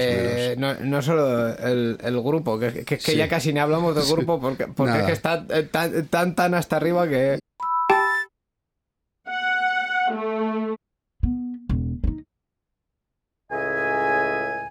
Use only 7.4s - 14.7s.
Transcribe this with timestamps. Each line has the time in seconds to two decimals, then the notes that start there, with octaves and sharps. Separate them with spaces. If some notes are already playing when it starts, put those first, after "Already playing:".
7.60 B5 E6
7.90 G4 G5 A5 A6
9.29 F#5
10.13 A3
11.23 B3
11.69 E1
12.04 D4 D#4
13.51 C#2 A2 C#3 D#5 E5 G#5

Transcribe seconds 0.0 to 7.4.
o eh, menos. no, no solo el, el grupo, que, que- que es que Sí. ya casi ni hablamos del grupo porque, porque es que está eh, tan, tan, tan hasta arriba que...